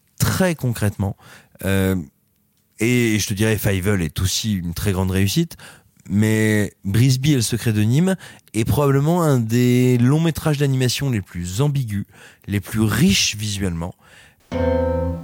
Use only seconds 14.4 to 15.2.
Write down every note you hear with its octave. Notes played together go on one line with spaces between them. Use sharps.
E2 C4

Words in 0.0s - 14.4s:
très concrètement, euh, et je te dirais Fievel est aussi une très grande réussite, mais Brisby et le secret de Nîmes est probablement un des longs métrages d'animation les plus ambigus, les plus riches visuellement,